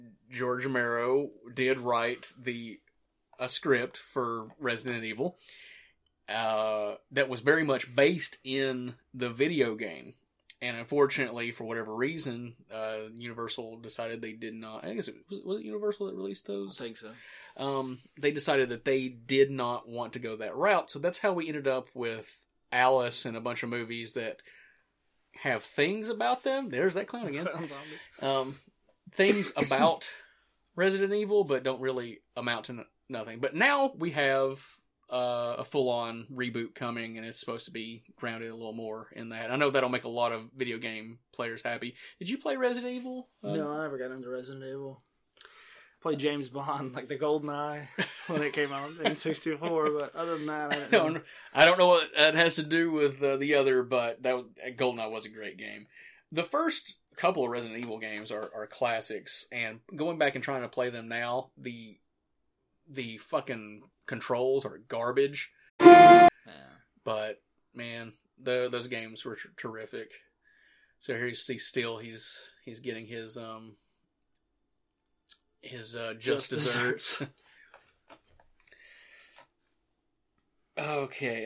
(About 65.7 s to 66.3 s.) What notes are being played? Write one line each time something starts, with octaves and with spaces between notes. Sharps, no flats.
F4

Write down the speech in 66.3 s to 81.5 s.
Yeah. But man, the, those games were tr- terrific. So here you see, still he's he's getting his um his uh, just, Just deserts. okay,